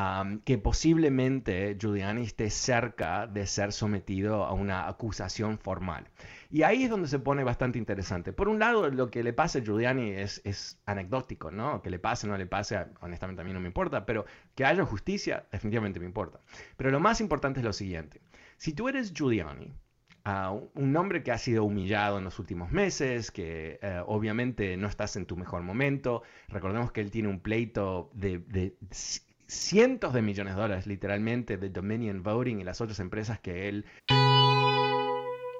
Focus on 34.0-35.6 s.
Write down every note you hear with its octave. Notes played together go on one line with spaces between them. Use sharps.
C3 G#4 B4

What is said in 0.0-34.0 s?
que posiblemente Giuliani esté cerca de ser sometido a una acusación formal. Y ahí es donde se pone bastante interesante. Por un lado, lo que le pasa a Giuliani es, es anecdótico, ¿no? Que le pase o no le pase, honestamente a mí no me importa, pero que haya justicia, definitivamente me importa. Pero lo más importante es lo siguiente. Si tú eres Giuliani, un hombre que ha sido humillado en los últimos meses, que eh, obviamente no estás en tu mejor momento. Recordemos que él tiene un pleito de, cientos de millones de dólares, literalmente, de Dominion Voting y las otras empresas que él